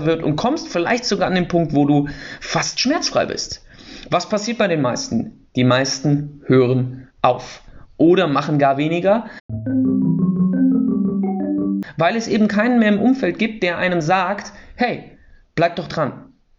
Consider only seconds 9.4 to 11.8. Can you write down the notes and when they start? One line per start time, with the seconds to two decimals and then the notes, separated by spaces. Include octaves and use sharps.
9.49 A2
9.66 C4
9.85 G3
10.02 E3
10.19 F#3
10.36 F#3
10.53 C4
10.72 A3
10.88 G3
11.05 G3
11.23 F#4
11.40 D4
11.58 G3